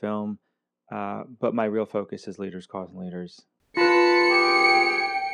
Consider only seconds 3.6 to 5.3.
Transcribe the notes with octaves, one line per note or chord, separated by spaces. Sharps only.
F4 B4 A5 B5 C#7
G4 G#4 G5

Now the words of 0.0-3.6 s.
film, uh, but my real focus is leaders causing leaders.